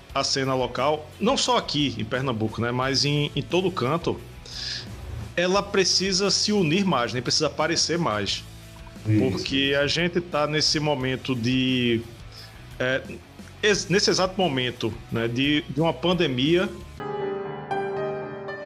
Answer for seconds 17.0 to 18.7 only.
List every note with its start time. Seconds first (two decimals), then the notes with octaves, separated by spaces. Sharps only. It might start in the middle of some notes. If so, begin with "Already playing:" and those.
Already playing: D2 C3 G3 D4 G4 G#4
17.19 C3 G3 D4
17.45 D2
17.70 C3 G3 D4 G5
17.96 D2 D#5
18.22 C3 G3 D4
18.48 D5